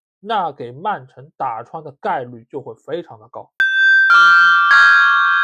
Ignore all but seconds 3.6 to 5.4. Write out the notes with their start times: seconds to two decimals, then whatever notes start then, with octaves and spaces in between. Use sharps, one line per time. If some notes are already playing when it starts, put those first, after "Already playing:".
Already playing: G6
4.10 D6 F6
4.71 C#6 F6 G#6